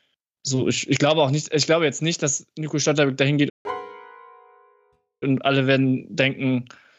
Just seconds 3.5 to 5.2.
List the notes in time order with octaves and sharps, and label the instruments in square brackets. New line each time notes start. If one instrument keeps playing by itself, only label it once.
[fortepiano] G#4 A#4 B4 F#5 C6